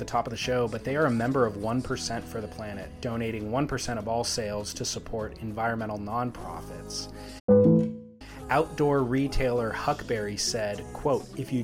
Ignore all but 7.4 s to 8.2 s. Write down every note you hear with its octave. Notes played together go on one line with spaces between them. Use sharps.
G#2 B4
E3 A3